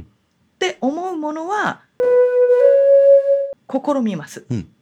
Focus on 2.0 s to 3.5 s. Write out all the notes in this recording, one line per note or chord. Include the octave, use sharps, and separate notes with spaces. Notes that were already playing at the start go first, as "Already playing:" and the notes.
Already playing: B4
B4
C#5